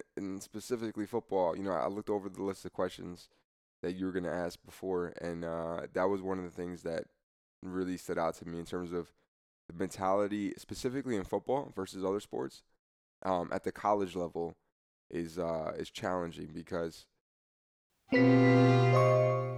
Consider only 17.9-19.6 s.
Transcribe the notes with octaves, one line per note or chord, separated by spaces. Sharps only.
B2 C4 F4 G4 B4 B6
C5 D#5 C#6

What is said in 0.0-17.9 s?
and specifically football. You know, I looked over the list of questions that you were gonna ask before, and uh, that was one of the things that really stood out to me in terms of the mentality, specifically in football versus other sports. Um, at the college level, is uh, is challenging because